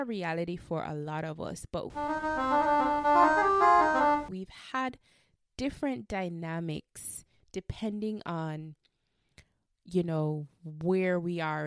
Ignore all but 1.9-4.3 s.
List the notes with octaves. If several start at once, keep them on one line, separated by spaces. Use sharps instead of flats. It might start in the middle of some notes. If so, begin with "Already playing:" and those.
D4
D#4
D#4
C4
D4
D#4
D4
C4
D4
D4
F4
D#4
G#4
G4
F4 G#4
D#4
C4
D4